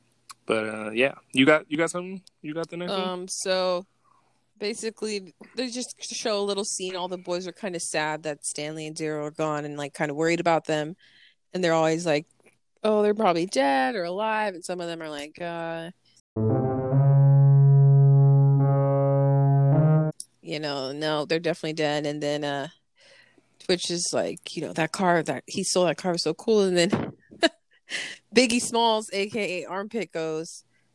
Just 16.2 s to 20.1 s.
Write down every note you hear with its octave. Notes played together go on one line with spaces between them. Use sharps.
A2
C3
C3
C3
C#3
C#3
D#3